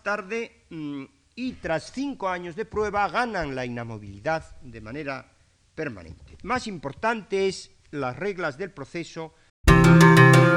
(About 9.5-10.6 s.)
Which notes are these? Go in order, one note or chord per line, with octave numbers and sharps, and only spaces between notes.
C3 E3
F3
C3
C3
F3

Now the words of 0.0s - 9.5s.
tarde mm, y tras cinco años de prueba ganan la inamovilidad de manera permanente. Más importante es las reglas del proceso